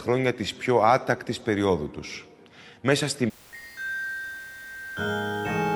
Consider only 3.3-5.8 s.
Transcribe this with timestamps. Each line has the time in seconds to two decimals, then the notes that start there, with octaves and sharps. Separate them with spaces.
3.53 A#6 C7
3.77 G6
4.97 G#2 G#3 A#3 F6 F#6 G7
5.45 A1 G#3 G#5 A#6 C#7 E7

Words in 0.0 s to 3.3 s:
χρόνια της πιο άτακτης περίοδου τους, μέσα στην